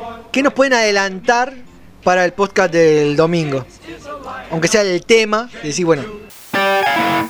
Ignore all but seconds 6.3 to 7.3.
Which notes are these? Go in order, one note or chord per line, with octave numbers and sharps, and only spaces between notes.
G4 D5
F5 G#5
A#3 E4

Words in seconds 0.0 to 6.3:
qué nos pueden adelantar para el podcast del domingo? Aunque sea el tema, decir, bueno,